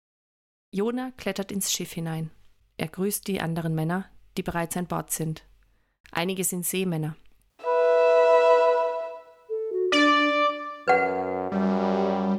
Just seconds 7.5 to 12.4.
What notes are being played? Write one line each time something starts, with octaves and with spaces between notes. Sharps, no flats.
B4 E5
A4
F#4
D4 D5
F#2 B4 F#5
F#2 G3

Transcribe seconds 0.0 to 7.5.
Jona klettert ins Schiff hinein. Er grüßt die anderen Männer, die bereits an Bord sind. Einige sind Seemänner.